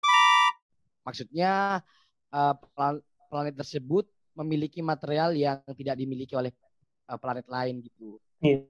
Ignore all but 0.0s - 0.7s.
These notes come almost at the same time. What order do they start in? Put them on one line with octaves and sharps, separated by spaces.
D6 B5 A#5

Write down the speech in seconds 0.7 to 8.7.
Maksudnya uh, planet tersebut memiliki material yang tidak dimiliki oleh uh, planet lain gitu. Yeah.